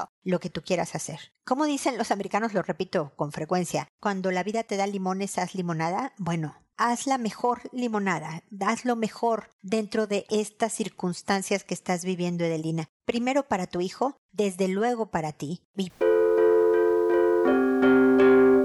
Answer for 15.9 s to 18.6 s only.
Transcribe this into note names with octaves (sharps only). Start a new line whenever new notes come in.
F4 A4 C5
F4 A4 C5
F4 A4 C5
F4 A4 C5
C4 G4 D5
C4 G4 D5
C4 G4 D5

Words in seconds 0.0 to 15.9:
o lo que tú quieras hacer. Como dicen los americanos, lo repito con frecuencia, cuando la vida te da limones, haz limonada. Bueno, haz la mejor limonada, haz lo mejor dentro de estas circunstancias que estás viviendo, Edelina primero para tu hijo, desde luego para ti y